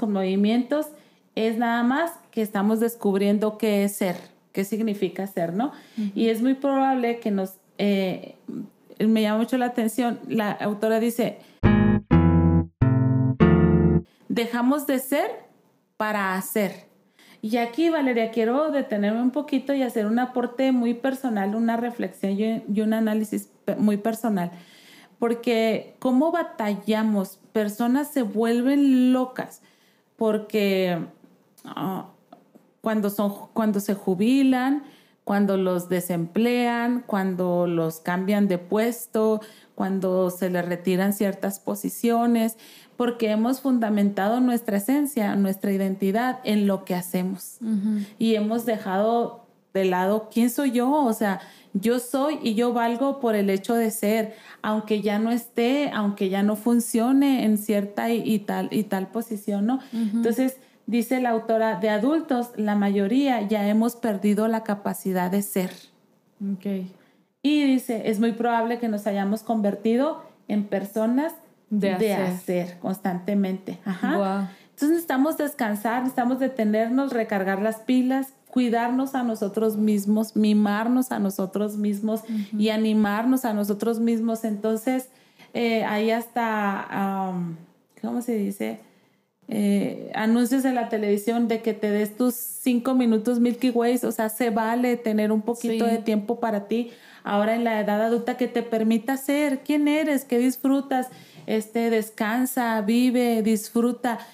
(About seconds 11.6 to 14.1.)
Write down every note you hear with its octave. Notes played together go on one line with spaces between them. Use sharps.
G#1 A#2 C#3 G#3
F2 E3 B3
A2 C3
E2 D#3 F3 A3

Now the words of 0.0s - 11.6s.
con movimientos es nada más que estamos descubriendo qué es ser qué significa ser no y es muy probable que nos eh, me llama mucho la atención la autora dice